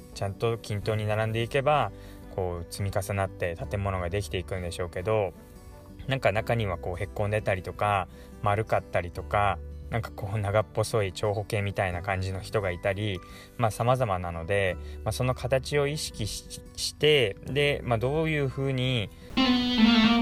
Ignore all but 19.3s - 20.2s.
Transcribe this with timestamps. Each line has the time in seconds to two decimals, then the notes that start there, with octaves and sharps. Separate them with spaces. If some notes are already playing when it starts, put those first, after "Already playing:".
19.38 C4
19.45 B3
19.78 A3
19.84 A#3
19.94 A3
20.05 A#3